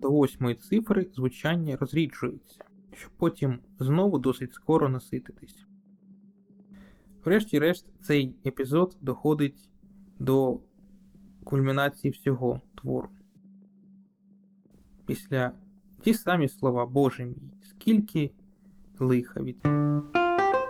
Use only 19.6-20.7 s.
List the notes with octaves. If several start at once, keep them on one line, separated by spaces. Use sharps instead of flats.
D3
F4
G4
C5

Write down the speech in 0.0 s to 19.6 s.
до восьмої цифри звучання розріджується, щоб потім знову досить скоро насититись. Врешті-решт, цей епізод доходить до кульмінації всього твору. Після ті самі слова Боже мій, скільки лиха від